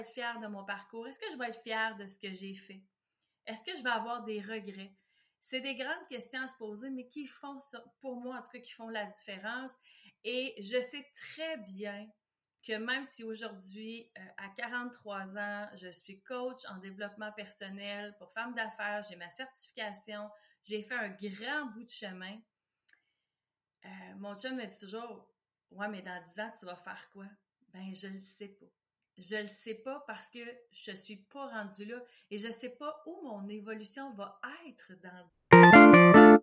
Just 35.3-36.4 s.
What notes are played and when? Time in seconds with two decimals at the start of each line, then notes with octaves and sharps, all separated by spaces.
35.53 F3 A#4
35.63 A5
35.72 A3 D4 F4 F5
35.93 F3 D5
36.14 A3 D4 F4 A4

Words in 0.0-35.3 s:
être fière de mon parcours? Est-ce que je vais être fière de ce que j'ai fait? Est-ce que je vais avoir des regrets? C'est des grandes questions à se poser, mais qui font ça, pour moi en tout cas, qui font la différence. Et je sais très bien que même si aujourd'hui, euh, à 43 ans, je suis coach en développement personnel pour femmes d'affaires, j'ai ma certification, j'ai fait un grand bout de chemin, euh, mon chum me dit toujours Ouais, mais dans 10 ans, tu vas faire quoi? Ben, je le sais pas. Je le sais pas parce que je suis pas rendue là et je sais pas où mon évolution va être dans